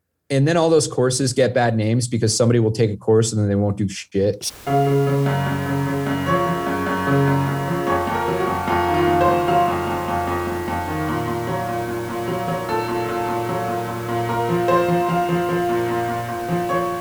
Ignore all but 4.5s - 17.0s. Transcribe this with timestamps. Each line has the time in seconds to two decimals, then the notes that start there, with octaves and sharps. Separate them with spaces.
4.67 C#3 F5
4.86 C#3
5.07 C#3
5.26 F#2
5.47 F#2
5.66 C#3
5.87 C#3
6.07 F#2
6.26 F3 C#5
6.46 F3
6.67 F#2
6.87 F#2
7.07 C#3
7.28 F#2
7.48 F#2
7.67 F3
7.87 F2 C#5
8.07 F2
8.14 A#4
8.28 F#3
8.40 F#4
8.47 F2
8.67 F2 F4
8.88 D#3
8.94 F4
9.08 F2
9.21 C5
9.28 F2
9.48 F#3 F5
9.68 F2
9.87 F2
10.08 F2
10.27 F2
10.47 F2
10.68 F2
10.88 D#3
11.08 A#2
11.28 A#2
11.47 F#3
11.69 A#2
11.88 A#2
12.09 A#2
12.28 F#3
12.48 F#3
12.69 A#2 A4
12.88 A#2
13.08 A#2
13.28 A#2
13.49 F#3
13.68 A#2
13.88 A#2
14.08 A#2
14.29 A#2 A#4
14.49 F3
14.68 F3 C5
14.88 F3
15.08 F3 F5
15.29 F3
15.49 F3
15.69 A#2
15.88 A#2
16.08 A#2
16.28 A#2
16.48 F3
16.69 F3 C#5